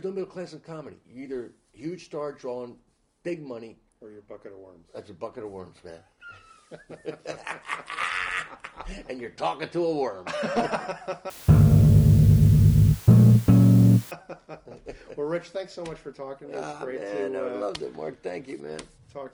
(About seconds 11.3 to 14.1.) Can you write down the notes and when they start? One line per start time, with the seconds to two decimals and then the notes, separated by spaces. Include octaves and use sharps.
11.48 G#1 D2 G2 A#2
13.08 A#2 F3 G#3 A3
13.48 A#2 F#3 C#4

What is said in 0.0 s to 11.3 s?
no middle class in comedy. You're either huge star drawing big money. Or your bucket of worms. That's a bucket of worms, man. and you're talking to a worm.